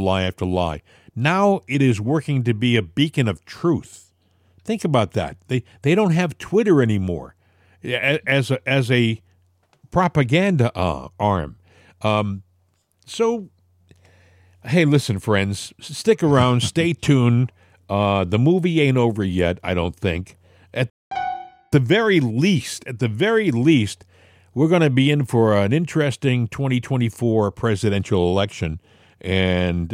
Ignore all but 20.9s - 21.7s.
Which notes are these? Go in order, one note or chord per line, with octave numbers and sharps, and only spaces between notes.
G5
F#5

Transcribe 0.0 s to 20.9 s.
lie after lie. Now it is working to be a beacon of truth. Think about that. They they don't have Twitter anymore as a as a propaganda uh, arm. Um, so Hey, listen, friends, stick around, stay tuned. Uh, the movie ain't over yet, I don't think. At